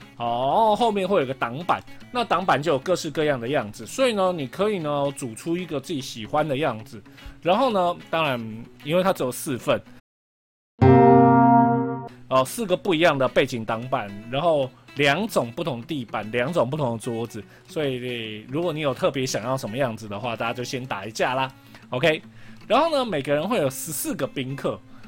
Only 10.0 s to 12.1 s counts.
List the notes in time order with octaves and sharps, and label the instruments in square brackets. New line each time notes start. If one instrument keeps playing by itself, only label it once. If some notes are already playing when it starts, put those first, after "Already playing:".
[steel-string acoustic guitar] C3 [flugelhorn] A#3